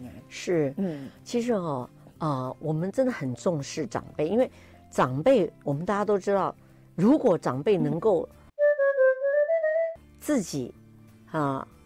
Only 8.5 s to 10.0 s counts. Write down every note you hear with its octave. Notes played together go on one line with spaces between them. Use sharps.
D5
C#5
C5
C#5
D5
E5
D#5
E5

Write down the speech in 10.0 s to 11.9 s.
自己啊、呃、